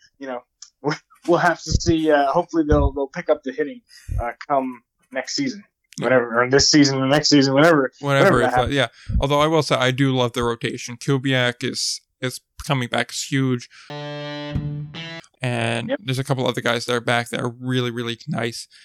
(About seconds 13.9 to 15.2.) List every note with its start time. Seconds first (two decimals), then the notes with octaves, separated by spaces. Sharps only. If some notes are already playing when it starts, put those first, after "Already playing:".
Already playing: D3
14.55 D3
14.95 E3